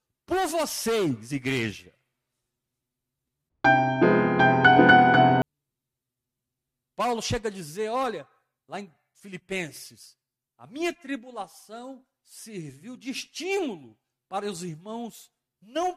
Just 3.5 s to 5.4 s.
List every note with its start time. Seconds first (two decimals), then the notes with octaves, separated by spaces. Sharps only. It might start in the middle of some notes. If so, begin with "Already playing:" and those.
3.64 C3 G5 G6
4.01 F3 G#3 B3
4.39 C3 G5 G6
4.64 F#5 F#6
4.76 F3 G#3 B3
4.89 F#5 F#6
5.14 C3 F#5 F#6